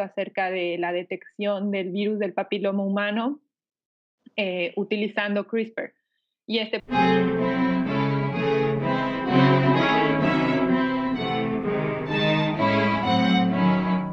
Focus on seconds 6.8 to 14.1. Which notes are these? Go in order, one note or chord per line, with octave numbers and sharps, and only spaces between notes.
C3 F#3 A3 C4 G#4
F#3 C4 E4
C#3 G#3 C#4 E4 A4
C#3 E3 A3 G#4
E3 G#3 C4 E4
C#3 F#3 C4 E4 F#4
D#3 A3 C#4 E4 G#4
C3 D#3 F#3 C#4 E4 E5
E3 C4 E4
C3 E3 A3 F#5
C3 D#3 G#3
D#3 G#3 D#4 A5
A2 G#3 C#4 E4
A2 F#3 C4 F#5
D#3 F#3 C#4 E4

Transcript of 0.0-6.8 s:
acerca de la detección del virus del papiloma humano eh, utilizando CRISPR. Y este,